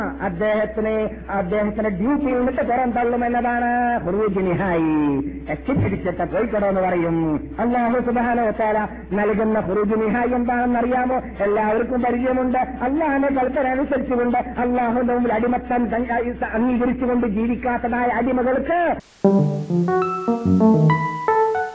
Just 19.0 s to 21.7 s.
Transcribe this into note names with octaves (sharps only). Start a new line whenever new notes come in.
G3
D3
F3
F#4
E6
A#3
F#2
A3
D#3
B5
A4
F#5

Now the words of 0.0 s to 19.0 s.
അദ്ദേഹത്തിന് അദ്ദേഹത്തിന്റെ ഡ്യൂട്ടിയിൽ നിന്നിട്ട് പുറം തള്ളും എന്നതാണ്. ഹുറൂജിനിഹായി എത്തിപ്പിടിച്ചിട്ട് പോയിക്കടോ എന്ന് പറയും. അള്ളാഹു സുബാനോത്താല നൽകുന്ന ഹുറൂജിനിഹായി എന്താണെന്ന് അറിയാമോ? എല്ലാവർക്കും പരിചയമുണ്ട്. അള്ളാഹിന്റെ കൽപ്പന അനുസരിച്ചുകൊണ്ട് അള്ളാഹുന്റെ മുമ്പിൽ അടിമത്തം അംഗീകരിച്ചുകൊണ്ട് ജീവിക്കാത്തതായ അടിമകൾക്ക്